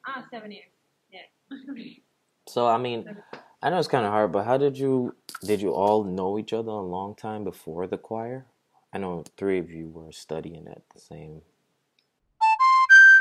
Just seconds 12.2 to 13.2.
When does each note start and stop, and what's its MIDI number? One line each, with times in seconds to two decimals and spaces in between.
12.41 12.54 81
12.59 12.84 84
12.89 13.16 91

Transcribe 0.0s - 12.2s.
Ah, seven years. Yeah. so I mean, I know it's kind of hard, but how did you did you all know each other a long time before the choir? I know three of you were studying at the same.